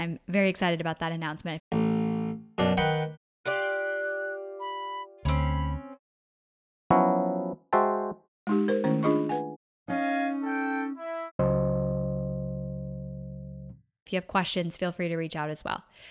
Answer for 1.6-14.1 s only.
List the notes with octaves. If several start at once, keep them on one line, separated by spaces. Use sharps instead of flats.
A1
F#2 B2 D4
D#3 B4 F#5 G5
F4 G4 D5 F#6
B5
D2 C4 C#4 B5
F3 F#3 B3 C#4 E4 F#4
G#3 F#4 C5 E5 G5 A5
G#3 D#4 G4
A#4 C5
D#3 A3 C#4 E4 C5
D4 F4 G#4 D#5 B5 C#6
B4 F#5 G#5
C#4 D#4 D#5 F5 G#5
A4 G5
E4
C#2 C#3 F#3 C5 D#5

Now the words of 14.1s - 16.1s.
If you have questions, feel free to reach out as well.